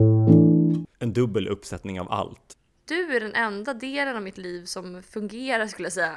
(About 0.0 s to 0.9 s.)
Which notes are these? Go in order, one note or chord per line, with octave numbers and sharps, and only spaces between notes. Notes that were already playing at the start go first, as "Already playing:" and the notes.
Already playing: A2
E3 A3 D4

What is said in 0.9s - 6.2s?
En dubbel uppsättning av allt. Du är den enda delen av mitt liv som fungerar skulle jag säga.